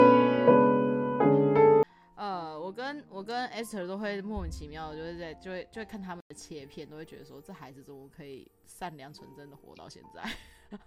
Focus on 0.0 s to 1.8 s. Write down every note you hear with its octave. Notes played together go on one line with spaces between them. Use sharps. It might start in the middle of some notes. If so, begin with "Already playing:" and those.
Already playing: B2 A3 B3 C#4 D4 B4 C#5
C#3 G#3 B3 D4 B4
D3 G#3 C#4 G#4
A4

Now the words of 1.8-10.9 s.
呃，我跟我跟 Esther 都会莫名其妙，就是在就会就会看他们的切片，都会觉得说，这孩子怎么可以善良纯真的活到现在？